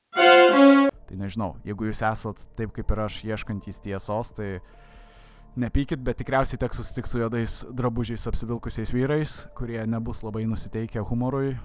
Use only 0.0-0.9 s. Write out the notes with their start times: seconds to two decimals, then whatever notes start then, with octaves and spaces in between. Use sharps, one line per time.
0.17 F4 C5 F5 F#5
0.51 C#4